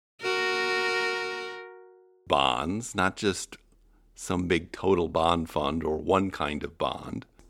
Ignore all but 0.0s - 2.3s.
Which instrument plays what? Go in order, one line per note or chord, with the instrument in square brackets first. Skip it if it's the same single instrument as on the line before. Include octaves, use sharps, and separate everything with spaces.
[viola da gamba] F#4 A#4